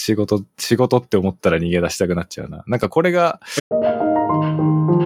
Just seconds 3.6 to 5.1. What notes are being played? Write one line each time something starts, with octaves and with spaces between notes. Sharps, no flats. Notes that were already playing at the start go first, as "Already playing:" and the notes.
A#3 D#5
D#5
F5
D#4 F5
A#5
D#3 C6
D#3
F3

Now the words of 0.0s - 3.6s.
仕事、仕事って思ったら逃げ出したくなっちゃうな。なんかこれが